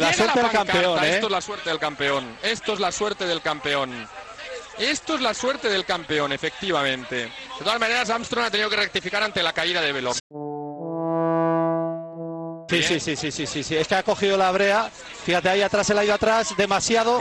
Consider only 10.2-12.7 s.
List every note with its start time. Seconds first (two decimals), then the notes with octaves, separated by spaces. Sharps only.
10.32 D3
10.78 E3
12.14 E3